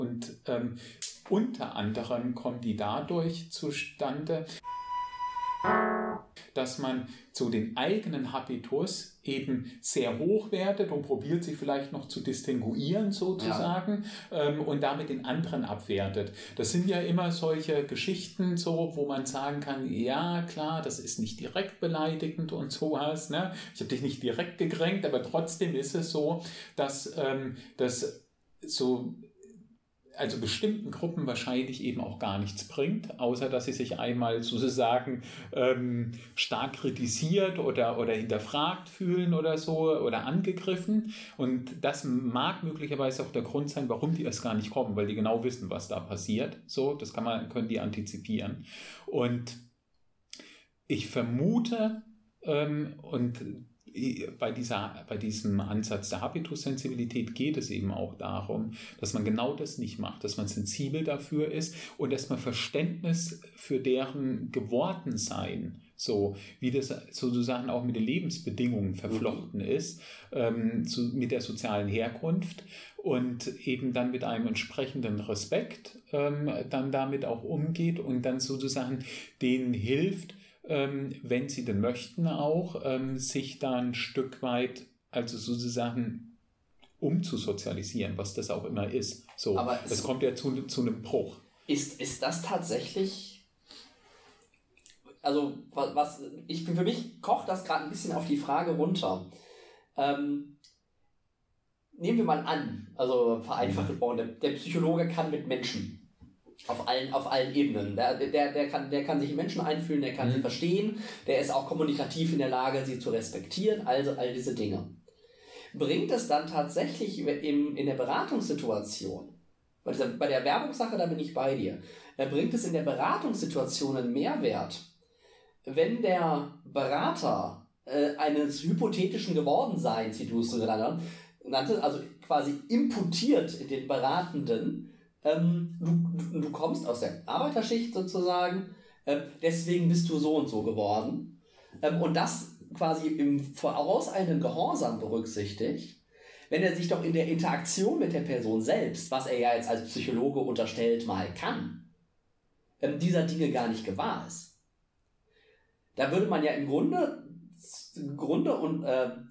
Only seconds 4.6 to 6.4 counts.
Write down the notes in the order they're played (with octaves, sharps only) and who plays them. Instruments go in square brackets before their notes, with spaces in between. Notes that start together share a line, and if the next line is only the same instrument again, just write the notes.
[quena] B5
[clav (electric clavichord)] F#3 G#3 A3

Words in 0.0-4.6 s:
Und ähm, unter anderem kommt die dadurch zustande,